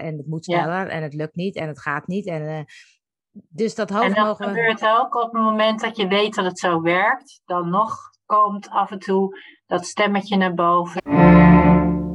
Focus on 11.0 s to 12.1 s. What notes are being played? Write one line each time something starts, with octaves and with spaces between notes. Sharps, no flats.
D2 D3 F3